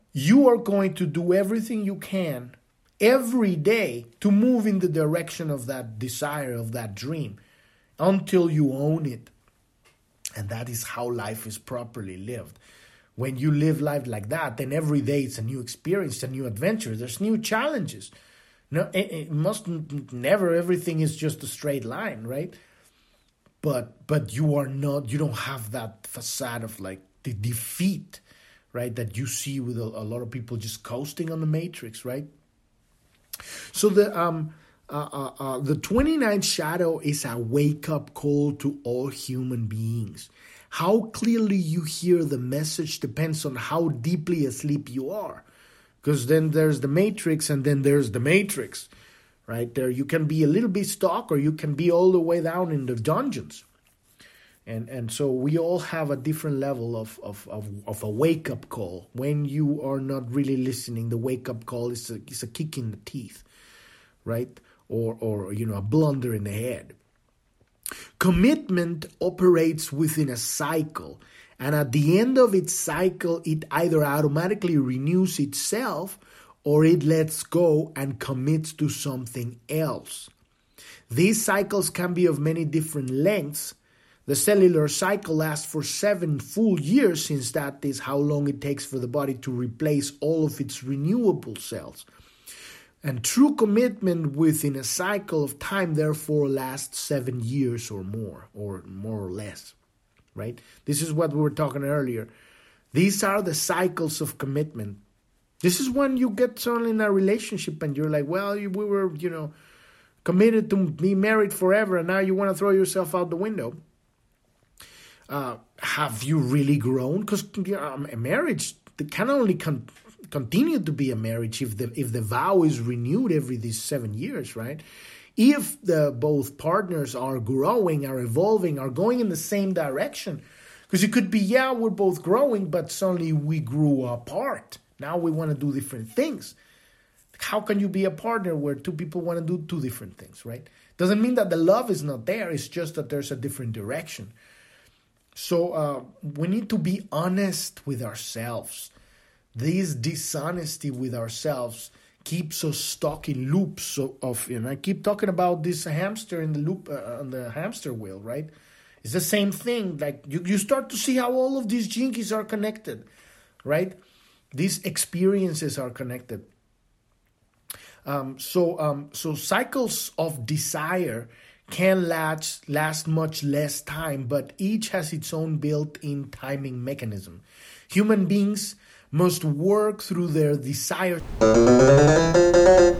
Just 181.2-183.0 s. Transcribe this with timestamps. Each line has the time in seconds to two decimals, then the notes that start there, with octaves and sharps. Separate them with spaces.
181.41 A2
181.55 A#2
181.67 B2
181.79 C3
181.88 C#3
181.98 D3
182.08 D#3
182.16 E3
182.35 F3
182.54 F3
182.66 F#3
182.78 F3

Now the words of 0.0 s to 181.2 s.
you are going to do everything you can every day to move in the direction of that desire, of that dream, until you own it. And that is how life is properly lived. When you live life like that, then every day it's a new experience, a new adventure. There's new challenges. No, it, it must never everything is just a straight line, right? But but you are not. You don't have that facade of like the defeat, right? That you see with a, a lot of people just coasting on the matrix, right? So the um. Uh, uh, uh, the 29th shadow is a wake up call to all human beings. How clearly you hear the message depends on how deeply asleep you are. Because then there's the matrix and then there's the matrix right? There you can be a little bit stuck or you can be all the way down in the dungeons. And and so we all have a different level of of of, of a wake up call. When you are not really listening the wake up call is a, is a kick in the teeth right or or you know a blunder in the head commitment operates within a cycle and at the end of its cycle, it either automatically renews itself or it lets go and commits to something else. These cycles can be of many different lengths. The cellular cycle lasts for seven full years, since that is how long it takes for the body to replace all of its renewable cells. And true commitment within a cycle of time, therefore, lasts seven years or more, or more or less right? This is what we were talking earlier. These are the cycles of commitment. This is when you get someone in a relationship and you're like, well, we were, you know, committed to be married forever, and now you want to throw yourself out the window. Uh, have you really grown? Because you a marriage can only con- continue to be a marriage if the if the vow is renewed every these seven years, right? if the both partners are growing, are evolving, are going in the same direction. Because it could be, yeah, we're both growing, but suddenly we grew apart. Now we want to do different things. How can you be a partner where two people want to do two different things, right? Doesn't mean that the love is not there, it's just that there's a different direction. So uh, we need to be honest with ourselves. This dishonesty with ourselves keeps us stuck in loops of, of and I keep talking about this hamster in the loop uh, on the hamster wheel, right? It's the same thing. Like you, you start to see how all of these Keys are connected, right? These experiences are connected. Um, so um, so cycles of desire can last last much less time, but each has its own built-in timing mechanism. Human beings must work through their desire